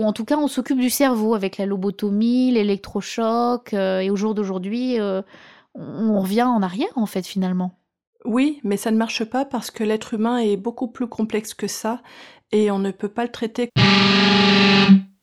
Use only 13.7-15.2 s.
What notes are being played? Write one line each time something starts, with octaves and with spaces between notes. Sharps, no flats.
G3 G#4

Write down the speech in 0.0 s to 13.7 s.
en tout cas on s'occupe du cerveau avec la lobotomie, l'électrochoc, euh, et au jour d'aujourd'hui, on revient en arrière en fait finalement. Oui, mais ça ne marche pas parce que l'être humain est beaucoup plus complexe que ça, et on ne peut pas le traiter